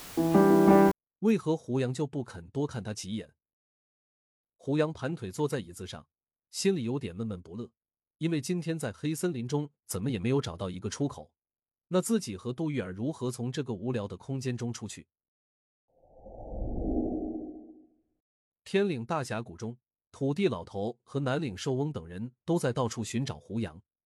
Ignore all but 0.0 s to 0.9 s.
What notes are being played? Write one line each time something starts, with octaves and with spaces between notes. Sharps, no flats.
E3
G3 D4 G4
E3
G3 D4 G4